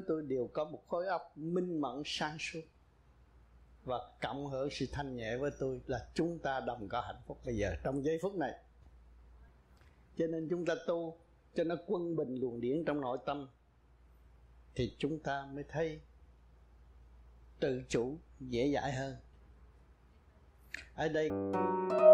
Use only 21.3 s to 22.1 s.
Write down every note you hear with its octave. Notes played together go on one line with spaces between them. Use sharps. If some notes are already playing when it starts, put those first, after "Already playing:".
Already playing: G2
F#3
E5
D#5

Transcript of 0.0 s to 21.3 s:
tôi đều có một khối óc minh mẫn, sáng suốt. Và cộng hưởng sự thanh nhẹ với tôi là chúng ta đồng có hạnh phúc bây giờ, trong giây phút này. Cho nên chúng ta tu cho nó quân bình luồng điển trong nội tâm, thì chúng ta mới thấy tự chủ dễ dãi hơn. Ở đây